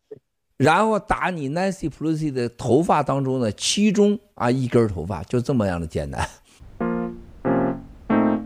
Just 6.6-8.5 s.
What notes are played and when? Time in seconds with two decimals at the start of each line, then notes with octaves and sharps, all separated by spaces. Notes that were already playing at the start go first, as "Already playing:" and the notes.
6.80 F3 A#3 F4
7.45 C3 F3 A#3 C#4
8.09 A#2 A3 C4 D#4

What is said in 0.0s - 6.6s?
然后打你 Nancy Pelosi 的头发当中的其中啊一根头发，就这么样的简单，